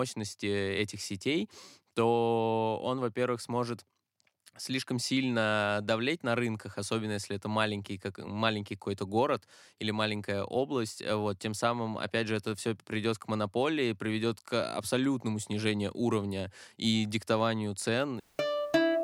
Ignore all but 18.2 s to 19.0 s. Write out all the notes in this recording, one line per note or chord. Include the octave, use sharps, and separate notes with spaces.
D5
E4